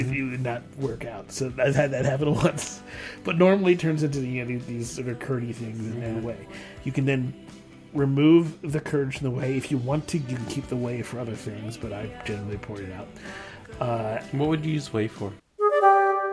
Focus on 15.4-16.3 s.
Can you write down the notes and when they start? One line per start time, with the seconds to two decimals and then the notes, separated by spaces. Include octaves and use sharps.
15.59 G#4
15.70 D5
15.81 G4